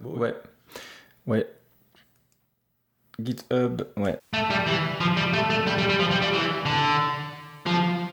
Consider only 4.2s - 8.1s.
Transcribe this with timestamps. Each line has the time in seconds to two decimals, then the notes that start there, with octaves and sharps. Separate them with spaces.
4.34 A3
4.50 G3
4.66 E3
5.00 F3
5.17 G3
5.33 A3
5.50 A3
5.67 G3
5.78 G3
5.89 G3
5.99 F3
6.11 G3
6.22 G3
6.34 E3
6.66 D3
7.66 F3